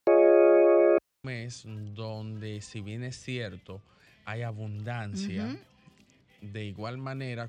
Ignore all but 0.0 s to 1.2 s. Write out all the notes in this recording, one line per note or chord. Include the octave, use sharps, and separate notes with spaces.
F4 G#4 C#5 D#5